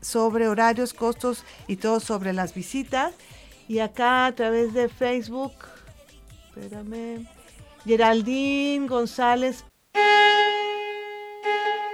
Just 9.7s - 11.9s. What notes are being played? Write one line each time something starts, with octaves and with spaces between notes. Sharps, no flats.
G#4
G#4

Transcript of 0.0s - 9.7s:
sobre horarios, costos y todo sobre las visitas. Y acá a través de Facebook, espérame, Geraldine González